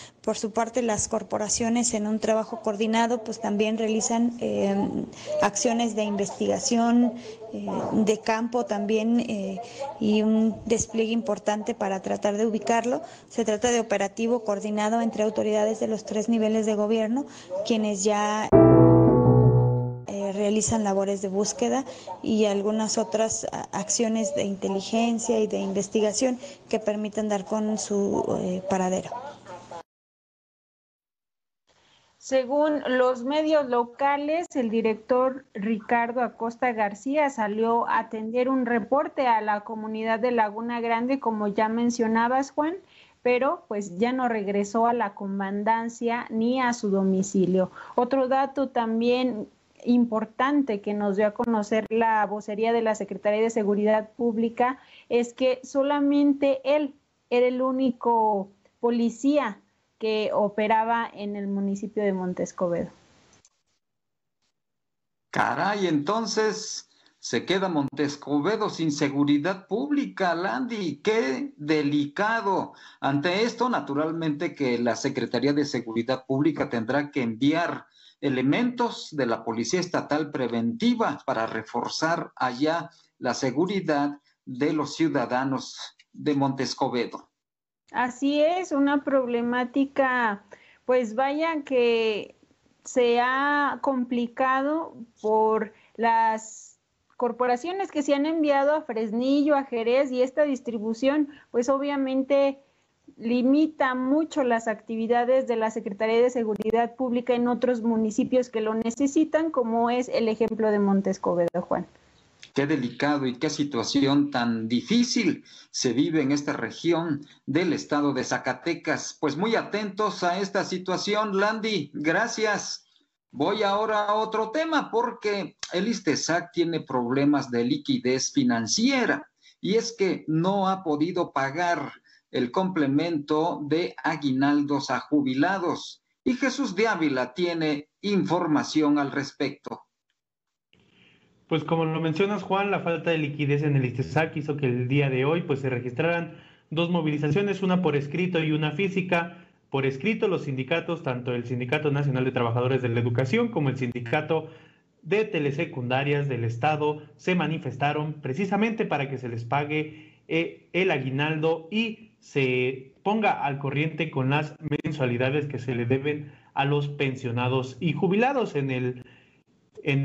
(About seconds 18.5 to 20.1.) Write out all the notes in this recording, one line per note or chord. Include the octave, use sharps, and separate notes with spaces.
B1 E4 G4
B2
B1
B2
B1
B2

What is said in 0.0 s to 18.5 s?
Por su parte, las corporaciones en un trabajo coordinado, pues también realizan eh, acciones de investigación de campo también y un despliegue importante para tratar de ubicarlo. Se trata de operativo coordinado entre autoridades de los tres niveles de gobierno, quienes ya